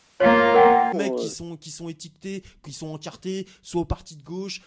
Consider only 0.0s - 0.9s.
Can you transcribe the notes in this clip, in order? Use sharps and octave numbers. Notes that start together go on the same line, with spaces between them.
A#3 F4 C#5
A#4 F#5 G5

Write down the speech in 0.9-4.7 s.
mecs qui euh, sont qui sont étiquetés, qui sont encartés, soit au parti de gauche,